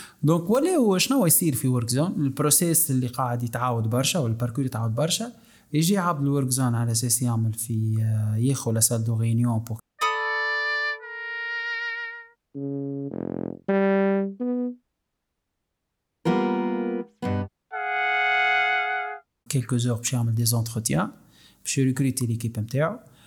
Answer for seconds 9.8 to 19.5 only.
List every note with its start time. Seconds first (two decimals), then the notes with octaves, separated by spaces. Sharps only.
10.01 A4 D5 B5 D#6
11.02 A#4
12.55 C#3
13.10 F1
13.69 G3
14.40 B3
16.25 G3 A#3 B3 F4 A#4
17.22 G2 B2 B3
17.73 G#4 F5 F#5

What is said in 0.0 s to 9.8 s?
donc ولا شنو يصير في Workzone ال process اللي قاعد يتعاود برشا وال parcours يتعاود برشا. يجي عبد ال Workzone على أساس يعمل في آه، ياخذ la salle de réunion pour